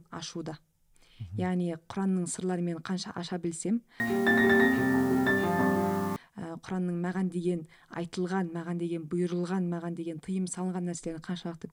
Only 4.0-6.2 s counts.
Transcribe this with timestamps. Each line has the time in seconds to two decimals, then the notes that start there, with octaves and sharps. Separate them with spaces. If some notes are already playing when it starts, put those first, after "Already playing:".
Already playing: A#2 A#6
4.10 G3
4.27 A#2 A6
4.38 A#6
4.44 G3
4.50 A6
4.60 F2 A#6
4.77 C3 G3
4.94 F2
5.10 C3 G3
5.27 G2 A6
5.43 F3
5.59 G2
5.76 F3